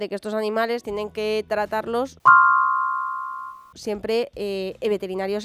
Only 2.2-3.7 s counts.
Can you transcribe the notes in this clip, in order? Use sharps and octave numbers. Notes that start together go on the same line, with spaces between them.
C6 C#6 D#6 F6